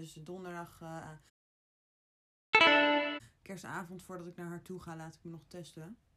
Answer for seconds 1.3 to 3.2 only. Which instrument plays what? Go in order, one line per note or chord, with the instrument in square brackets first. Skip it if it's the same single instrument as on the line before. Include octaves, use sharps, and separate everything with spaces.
[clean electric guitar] A4
E4
D4